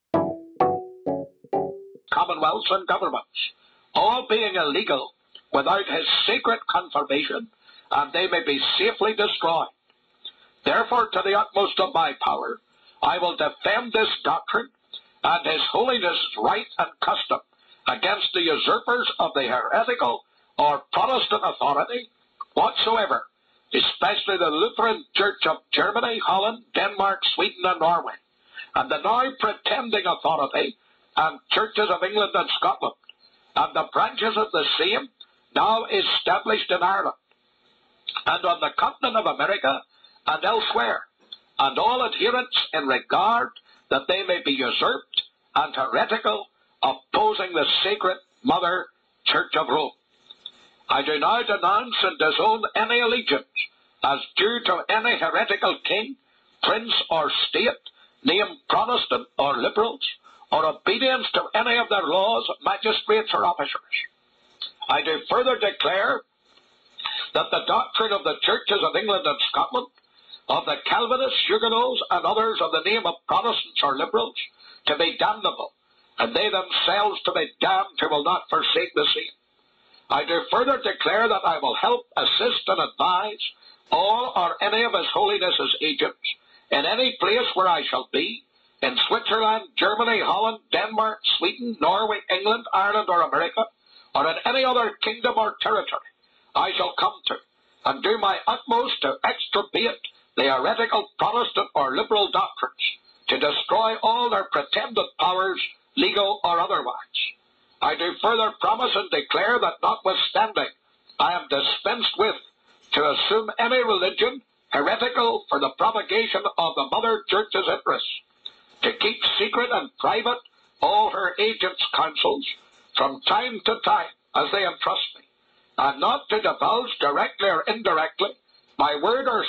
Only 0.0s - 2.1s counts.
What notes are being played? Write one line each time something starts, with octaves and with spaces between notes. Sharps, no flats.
G1 F#2 E3 B3 D4 E4
G1 F#2 E3 B3 D4 F#4
F#2 D3 A3 C#4
F#2 D3 A3 C#4 G4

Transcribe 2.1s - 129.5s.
commonwealths, and governments, all being illegal without His sacred confirmation, and they may be safely destroyed. Therefore, to the utmost of my power, I will defend this doctrine and His Holiness' right and custom against the usurpers of the heretical or Protestant authority whatsoever, especially the Lutheran Church of Germany, Holland, Denmark, Sweden, and Norway, and the now pretending authority and churches of England and Scotland, and the branches of the same now established in Ireland, and on the continent of America and elsewhere, and all adherents in regard that they may be usurped and heretical opposing the sacred Mother Church of Rome. I do now denounce and disown any allegiance as due to any heretical king, prince, or state, named Protestant or liberals, or obedience to any of their laws, magistrates, or officers. I do further declare that the doctrine of the churches of England and Scotland, of the Calvinists, Huguenots, and others of the name of Protestants or liberals, to be damnable, and they themselves to be damned who will not forsake the same. I do further declare that I will help, assist, and advise all or any of His Holiness's agents in any place where I shall be, in Switzerland, Germany, Holland, Denmark, Sweden, Norway, England, Ireland, or America, or in any other kingdom or territory I shall come to, and do my utmost to extirpate the heretical Protestant or liberal doctrines, to destroy all their pretended powers legal or otherwise. I do further promise and declare that notwithstanding I am dispensed with to assume any religion heretical for the propagation of the Mother Church's interests, to keep secret and private all her agents' counsels from time to time as they entrust me, and not to divulge directly or indirectly my word or